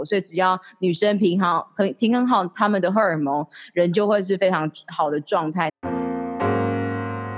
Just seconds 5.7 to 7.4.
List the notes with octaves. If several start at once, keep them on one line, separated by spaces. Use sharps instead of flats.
F2 F3 A#3
G#2 F#3 A#3 C#4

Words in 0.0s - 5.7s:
所以只要女生平衡平平衡好他们的荷尔蒙，人就会是非常好的状态。